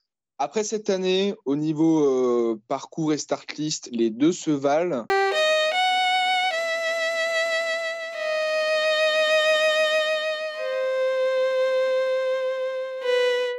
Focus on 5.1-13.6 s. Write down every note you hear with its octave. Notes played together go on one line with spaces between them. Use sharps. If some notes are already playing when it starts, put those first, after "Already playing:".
Already playing: G4
D#5
F#5
E5
D#5
C5
B4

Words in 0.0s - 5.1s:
Après cette année, au niveau euh, parcours et start list, les deux se valent.